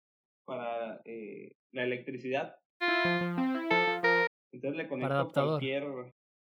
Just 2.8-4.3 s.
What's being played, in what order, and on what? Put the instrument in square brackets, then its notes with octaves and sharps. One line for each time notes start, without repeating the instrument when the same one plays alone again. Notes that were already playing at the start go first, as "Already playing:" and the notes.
Already playing: [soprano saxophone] F4
[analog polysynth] E4
F3
F3
C4
E4
[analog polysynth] F3 [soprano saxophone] A4
[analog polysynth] F3
[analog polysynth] F3 [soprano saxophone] A#4